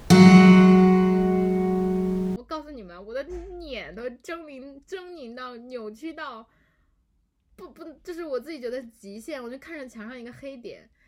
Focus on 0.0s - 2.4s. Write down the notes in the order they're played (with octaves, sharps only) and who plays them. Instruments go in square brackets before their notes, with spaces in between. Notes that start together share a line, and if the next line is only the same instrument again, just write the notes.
[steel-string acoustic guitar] F#3 G#3 F#4